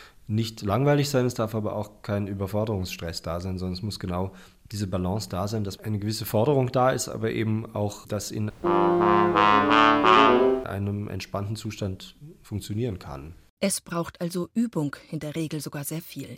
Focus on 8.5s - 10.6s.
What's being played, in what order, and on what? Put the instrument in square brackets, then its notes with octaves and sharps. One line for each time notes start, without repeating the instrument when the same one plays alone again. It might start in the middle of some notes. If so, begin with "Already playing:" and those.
[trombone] G2 [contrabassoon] F3
[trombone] G#2
[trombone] G#2 [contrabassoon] E3
[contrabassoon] C#3
D3
[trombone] A2
[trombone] A2 [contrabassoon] F#3
[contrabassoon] C#3
B2
C3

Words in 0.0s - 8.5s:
nicht langweilig sein, es darf aber auch kein Überforderungsstress da sein, sondern es muss genau diese Balance da sein, dass eine gewisse Forderung da ist, aber eben auch das in